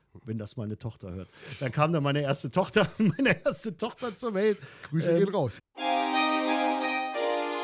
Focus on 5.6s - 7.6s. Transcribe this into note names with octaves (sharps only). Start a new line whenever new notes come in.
C4 D#4 G4 F5 G#5
D#5 G5
F5 G#5
D#5 G5
D4 F4 G#4 A#4 D5